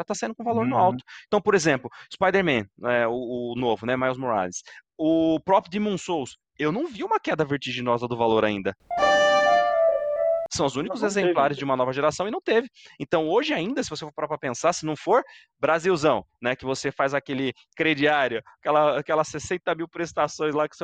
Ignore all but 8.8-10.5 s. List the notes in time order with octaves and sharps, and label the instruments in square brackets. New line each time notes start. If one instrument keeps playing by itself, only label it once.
[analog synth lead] F5
[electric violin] D5 [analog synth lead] G5
[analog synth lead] G5
F5
E5
C#5
D5
E5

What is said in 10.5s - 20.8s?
São os únicos exemplares teve. de uma nova geração e não teve. Então, hoje ainda, se você for para pensar, se não for Brasilzão, né, que você faz aquele crediário, aquela, aquelas 60 mil prestações lá que você